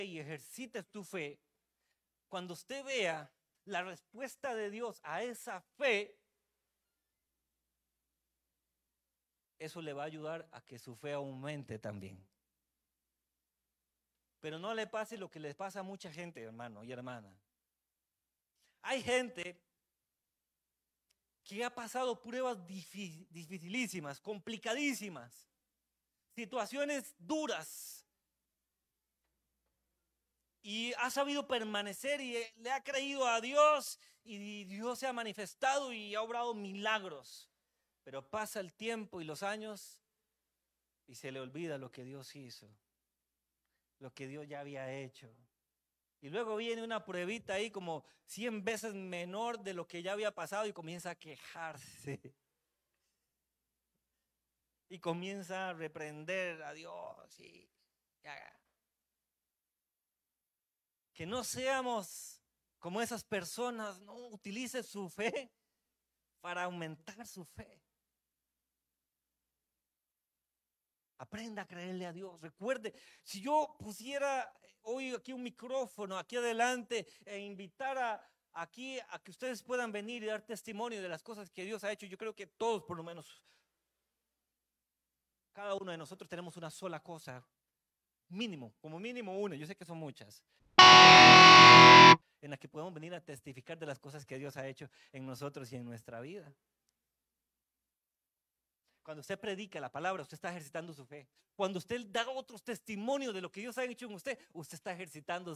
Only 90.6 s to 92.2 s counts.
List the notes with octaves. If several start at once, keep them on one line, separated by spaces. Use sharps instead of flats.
E3 F#4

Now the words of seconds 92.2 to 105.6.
en las que podemos venir a testificar de las cosas que Dios ha hecho en nosotros y en nuestra vida. Cuando usted predica la palabra, usted está ejercitando su fe. Cuando usted da otros testimonios de lo que Dios ha hecho en usted, usted está ejercitando